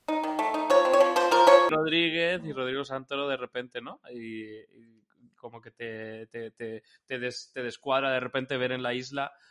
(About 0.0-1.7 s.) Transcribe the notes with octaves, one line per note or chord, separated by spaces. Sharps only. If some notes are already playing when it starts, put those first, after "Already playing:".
D#4
D#3
A3
D#4
F3 C#5
C4
C#5
F3
F3 C5
F3 A#4
F3 C#5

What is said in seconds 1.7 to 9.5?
Rodríguez y Rodrigo Santoro de repente, ¿no? Y, y como que te, te, te, te, des- te descuadra de repente ver en la isla